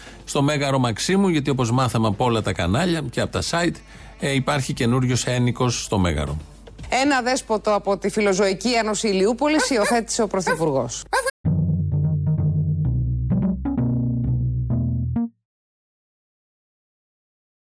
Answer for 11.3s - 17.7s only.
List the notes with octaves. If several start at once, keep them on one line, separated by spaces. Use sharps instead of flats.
F#2 D3 D#3 F3
F#2 D3
D#3
D#3
F#2 D3 D#3
C2 B2
C2 B2 F3 G3
F#3 G#3
B3 C#4
C2 B2 A#3 C4
C2 B2
E2 B2 A3 B3
A#3